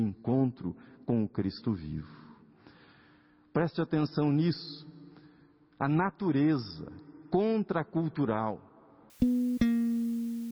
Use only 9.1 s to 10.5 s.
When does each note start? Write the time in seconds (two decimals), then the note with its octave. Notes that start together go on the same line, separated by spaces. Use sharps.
9.22 B3
9.61 A#3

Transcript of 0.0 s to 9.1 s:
encontro com o Cristo vivo. Preste atenção nisso. A natureza contracultural,